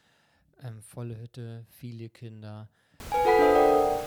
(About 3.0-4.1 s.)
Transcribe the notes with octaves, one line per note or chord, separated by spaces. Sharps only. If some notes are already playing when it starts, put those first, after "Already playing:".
B4 G#5
F4 A4 F#5 B5 B6
D4 A4 C5 E5 D#6
A#4 D5 F#5 G5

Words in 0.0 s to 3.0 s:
Ähm, volle Hütte, viele Kinder.